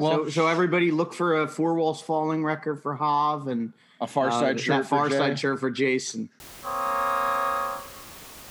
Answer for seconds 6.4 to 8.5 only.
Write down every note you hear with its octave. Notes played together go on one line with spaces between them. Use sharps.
A#3 C4 C#5 D#6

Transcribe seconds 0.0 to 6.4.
Well, so, so, everybody look for a four walls falling record for Hav and a far side uh, shirt. far side shirt for Jason.